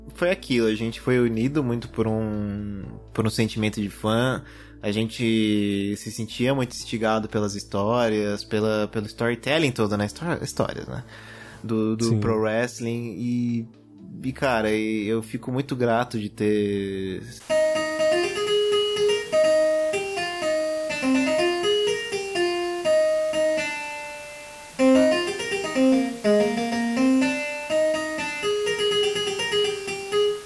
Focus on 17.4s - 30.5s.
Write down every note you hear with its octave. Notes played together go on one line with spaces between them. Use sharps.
D#4
D#4
D#4
F4
G4
G#4
G#4
G#4
G#4
A#4
D#4
D#4
G4
F4
D#4
D4
C4
D4
D#4
F4
G#4
A#4
G4
F4
D#4
D#4
D4
C4
D#4
F4
G4
A#4
G4
D#4
C4
A#3
G#3
A#3
A#3
A#3
C4
D4
D#4
D#4
D4
G#4
A#4
G#4
G#4
G4
G#4
G4
A#4
G#4
G4
G4
G#4